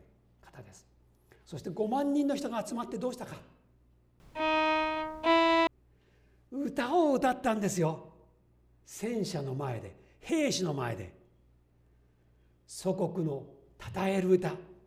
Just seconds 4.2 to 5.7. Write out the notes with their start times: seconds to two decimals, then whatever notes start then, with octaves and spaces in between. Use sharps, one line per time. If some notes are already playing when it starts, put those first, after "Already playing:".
4.37 D#4
5.24 E4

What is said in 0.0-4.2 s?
方です。そして5万人の人が集まってどうしたか。